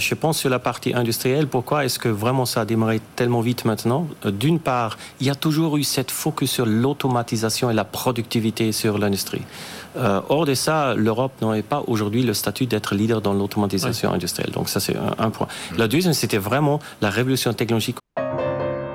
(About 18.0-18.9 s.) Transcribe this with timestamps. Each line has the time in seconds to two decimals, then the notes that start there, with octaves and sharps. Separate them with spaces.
18.17 C3 C#5 D#5
18.31 C#2
18.38 C5 D5
18.46 C#2
18.60 C#2 C5 D5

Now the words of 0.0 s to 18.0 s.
je pense sur la partie industrielle. Pourquoi est-ce que vraiment ça a démarré tellement vite maintenant? Euh, D'une part, il y a toujours eu cette focus sur l'automatisation et la productivité sur l'industrie. Euh, hors de ça, l'Europe n'aurait pas aujourd'hui le statut d'être leader dans l'automatisation industrielle. Donc ça, c'est un, point. La deuxième, c'était vraiment la révolution technologique